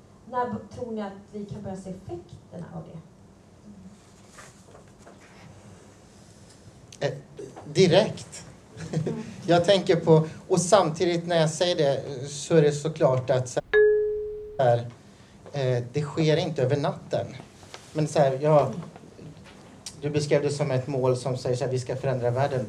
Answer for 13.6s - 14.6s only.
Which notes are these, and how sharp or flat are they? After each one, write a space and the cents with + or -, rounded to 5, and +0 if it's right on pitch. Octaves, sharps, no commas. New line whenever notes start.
G#4 +30